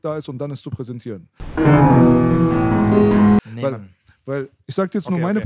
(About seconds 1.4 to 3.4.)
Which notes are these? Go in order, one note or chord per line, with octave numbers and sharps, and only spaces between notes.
D#3
D3
C#3
C3
B2 E3
E3
E3
A2
G#2
G#3
G#2